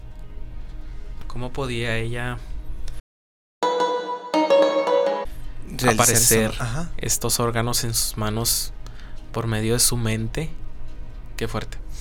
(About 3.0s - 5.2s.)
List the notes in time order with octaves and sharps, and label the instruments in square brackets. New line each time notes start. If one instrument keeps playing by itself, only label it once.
[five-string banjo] B4
B4
D#4
C#5
C#5
B4
G#3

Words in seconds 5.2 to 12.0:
aparecer estos órganos en sus manos por medio de su mente? Qué fuerte.